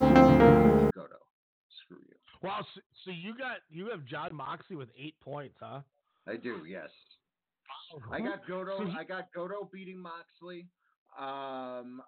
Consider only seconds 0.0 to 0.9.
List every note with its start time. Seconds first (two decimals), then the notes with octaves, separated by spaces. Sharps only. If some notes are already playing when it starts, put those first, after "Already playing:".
Already playing: D2 C4
0.10 F3
0.16 C4
0.28 D2
0.40 A#3
0.47 D2
0.64 G#3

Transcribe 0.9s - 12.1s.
Goto. Screw you. Wow, so, so you got you have Jon Moxley with eight points, huh? I do, yes. I got Goto. I got Goto beating Moxley. Um,